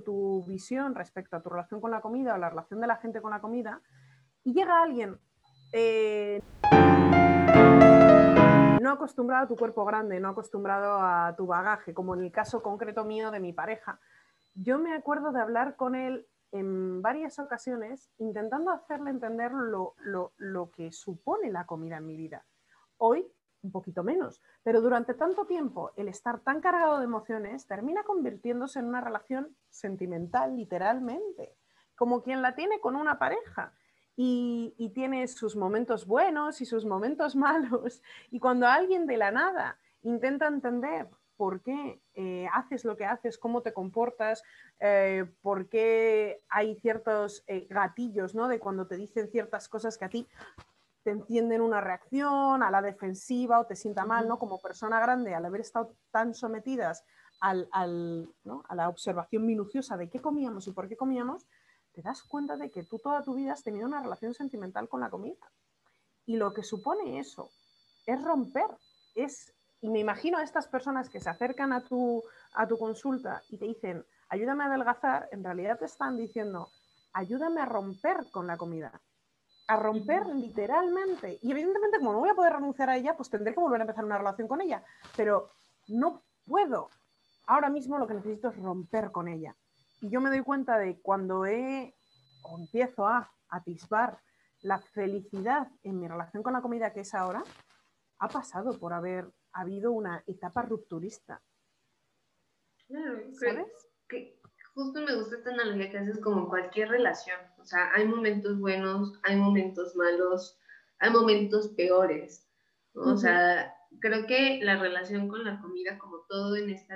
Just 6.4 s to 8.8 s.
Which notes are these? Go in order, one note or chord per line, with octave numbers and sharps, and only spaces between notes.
G#5
F#2 D3 F3 A3 G5
F5
E5
D#2 C#3 F3 A3 C#4 F5
E5
E5
D#5
C#3 E3 G#3 B4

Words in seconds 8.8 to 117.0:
no acostumbrado a tu cuerpo grande, no acostumbrado a tu bagaje, como en el caso concreto mío de mi pareja. Yo me acuerdo de hablar con él en varias ocasiones intentando hacerle entender lo, lo que supone la comida en mi vida. Hoy, un poquito menos, pero durante tanto tiempo el estar tan cargado de emociones termina convirtiéndose en una relación sentimental, literalmente, como quien la tiene con una pareja y, tiene sus momentos buenos y sus momentos malos. Y cuando alguien de la nada intenta entender por qué eh, haces lo que haces, cómo te comportas, eh, por qué hay ciertos eh, gatillos, ¿no? De cuando te dicen ciertas cosas que a ti te encienden una reacción a la defensiva o te sienta mal, ¿no? Como persona grande, al haber estado tan sometidas al, a la observación minuciosa de qué comíamos y por qué comíamos, te das cuenta de que tú toda tu vida has tenido una relación sentimental con la comida. Y lo que supone eso es romper, es, y me imagino a estas personas que se acercan a tu, a tu consulta y te dicen, ayúdame a adelgazar, en realidad te están diciendo, ayúdame a romper con la comida. A romper literalmente. Y evidentemente, como no voy a poder renunciar a ella, pues tendré que volver a empezar una relación con ella. Pero no puedo. Ahora mismo lo que necesito es romper con ella. Y yo me doy cuenta de cuando he o empiezo a atisbar la felicidad en mi relación con la comida que es ahora, ha pasado por haber habido una etapa rupturista. Claro, ¿sabes? Que, justo me gusta esta analogía que haces como cualquier relación. O sea, hay momentos buenos, hay momentos malos, hay momentos peores. O sea, creo que la relación con la comida, como todo en esta